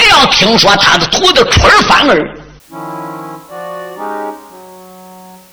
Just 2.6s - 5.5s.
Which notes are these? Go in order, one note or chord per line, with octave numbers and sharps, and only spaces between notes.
D#3 F3 C#4 E4
F3 F#4 D5
G#3 C#4 D#4 G4
F#3